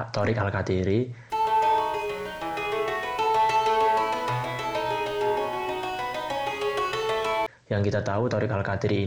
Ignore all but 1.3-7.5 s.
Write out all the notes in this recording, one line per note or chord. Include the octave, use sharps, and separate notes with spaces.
A4
A3
D#4
F#4
G#4
F#3
D#4
E3
G#4
A3
F#4
B4
A4
A3
A4
A3
C#4
E4
B3
B2
E4
A4
D#4
G#4
D#4
B2
C#4
F#4
D#4
F#4
B3
D#4
C#4
G#4
C#4
F#4
A4
A3
E4